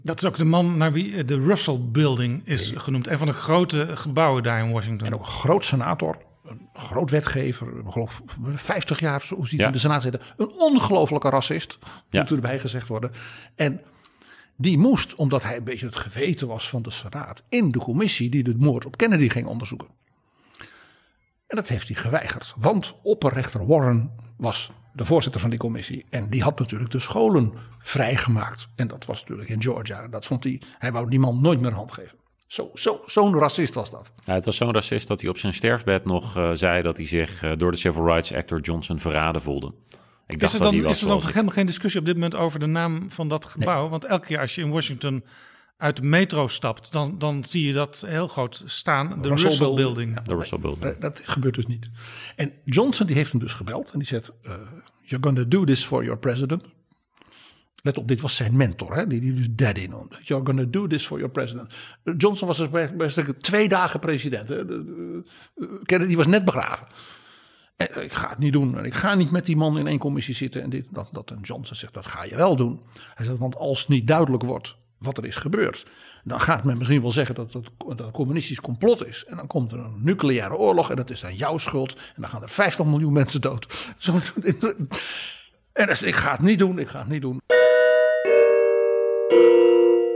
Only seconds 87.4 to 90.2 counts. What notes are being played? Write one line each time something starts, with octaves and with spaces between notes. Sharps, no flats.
B4 D#5 F#6 A#6
G4 A#4 D5
F4 A#4 B4